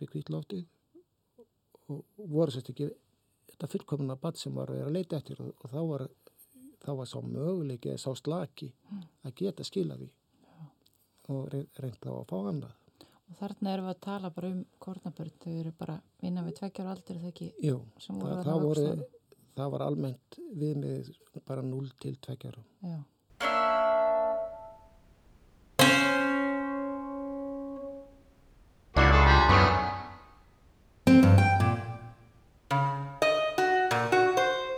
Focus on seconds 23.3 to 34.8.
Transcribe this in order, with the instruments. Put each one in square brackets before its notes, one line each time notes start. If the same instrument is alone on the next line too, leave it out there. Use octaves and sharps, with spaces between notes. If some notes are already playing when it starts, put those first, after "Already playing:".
[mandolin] A#3 C#4 D4 E5
[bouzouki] C#4 C5
[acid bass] C#2 [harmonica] A#3 F#4 [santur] D4 E4 E5
[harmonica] G#4 A4
[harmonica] F3 G3 [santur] G#5 C6
[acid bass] F#2 [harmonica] D#3 F#3 A3 [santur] B3
[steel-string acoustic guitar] C4
G2
G5
A#2
[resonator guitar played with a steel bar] C#3
D#5
F#4
A#2
F#4
C5